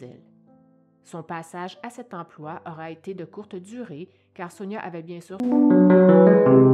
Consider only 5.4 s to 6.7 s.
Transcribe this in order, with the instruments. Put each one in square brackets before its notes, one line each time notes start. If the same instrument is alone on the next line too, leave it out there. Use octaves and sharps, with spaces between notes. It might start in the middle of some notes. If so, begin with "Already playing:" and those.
Already playing: [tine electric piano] B3
D4
F#3
F#3
E3
G#3
C3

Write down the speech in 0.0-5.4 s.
elle. Son passage à cet emploi aura été de courte durée, car Sonia avait bien sûr